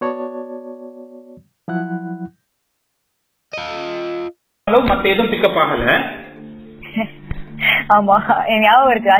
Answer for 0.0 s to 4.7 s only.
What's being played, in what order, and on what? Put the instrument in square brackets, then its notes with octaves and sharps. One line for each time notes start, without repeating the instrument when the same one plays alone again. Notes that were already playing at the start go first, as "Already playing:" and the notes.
[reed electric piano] B3 F#4 C#5 D5 A5
F3 F#3 E4 F#5 F#6
[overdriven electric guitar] F4 D#5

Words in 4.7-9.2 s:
அளவு மத்த எதுவும் பிக்கப் ஆகல. ஆமா. ஞாபகம் இருக்கு.